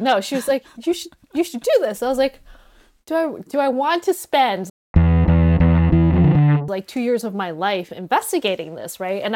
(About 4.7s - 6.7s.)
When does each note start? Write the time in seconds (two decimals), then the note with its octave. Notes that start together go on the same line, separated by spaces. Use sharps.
4.96 E2
5.28 E2
5.60 E2
5.92 E2 E3
6.13 F3
6.24 D3
6.35 D3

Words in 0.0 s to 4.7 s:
No, she was like, you should you should do this. I was like, do I do I want to spend